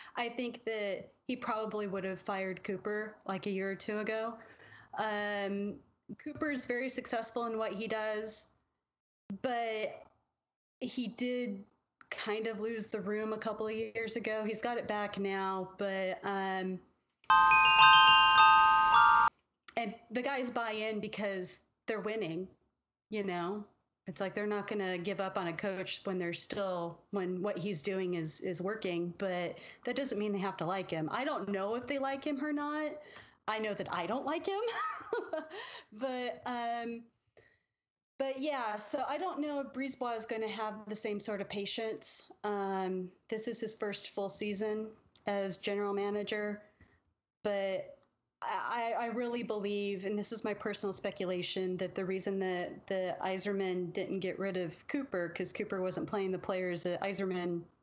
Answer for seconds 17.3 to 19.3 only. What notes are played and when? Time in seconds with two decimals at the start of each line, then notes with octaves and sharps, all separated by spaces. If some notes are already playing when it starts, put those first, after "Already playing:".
Already playing: A5 C6 D#6 G6
17.51 D#7
17.65 F7
17.79 A5 C6 D#6 G6 F7
17.93 G7
18.08 F7
18.35 A5 D#6 G6
18.92 A#5 D6 F6